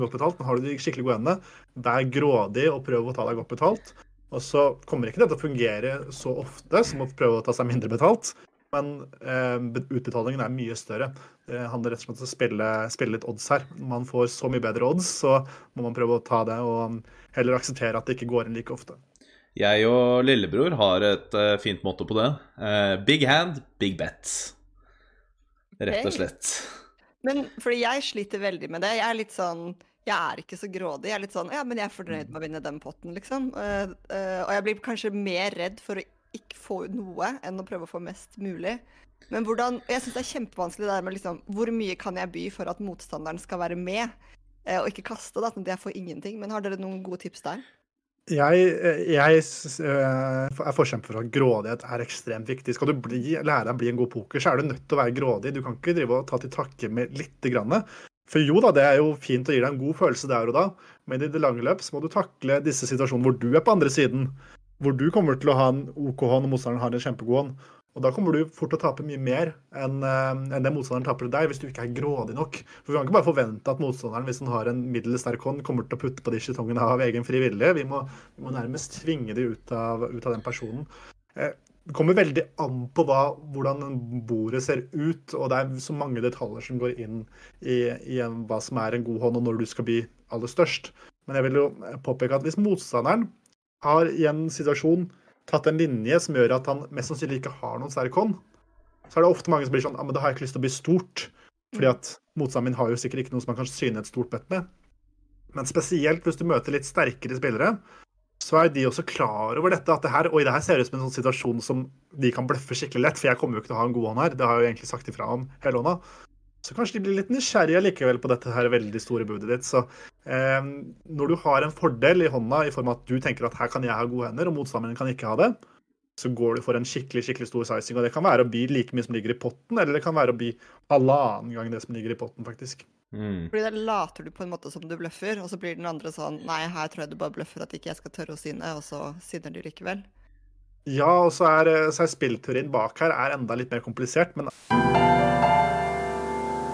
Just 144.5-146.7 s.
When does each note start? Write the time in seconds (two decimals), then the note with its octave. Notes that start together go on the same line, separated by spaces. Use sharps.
144.70 D2 C3 F3 B3 G5 B5
144.94 F5 A5
145.19 D5
145.42 F5 A5